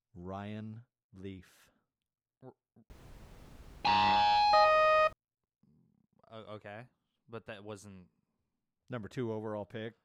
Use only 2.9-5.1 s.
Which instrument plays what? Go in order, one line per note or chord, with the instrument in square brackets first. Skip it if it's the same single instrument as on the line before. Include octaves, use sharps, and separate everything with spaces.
[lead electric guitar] G#5 A#5
[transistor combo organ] D#5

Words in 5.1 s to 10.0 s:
okay, but that wasn't. number two overall pick.